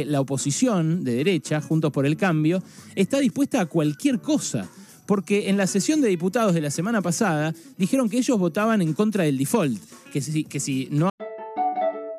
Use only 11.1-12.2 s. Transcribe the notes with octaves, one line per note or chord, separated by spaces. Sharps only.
A4 E5
A4
D4 F#5
D4 F#5
E5
A4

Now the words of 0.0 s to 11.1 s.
la oposición de derecha, Juntos por el Cambio, está dispuesta a cualquier cosa. Porque en la sesión de diputados de la semana pasada dijeron que ellos votaban en contra del default, que si, que si no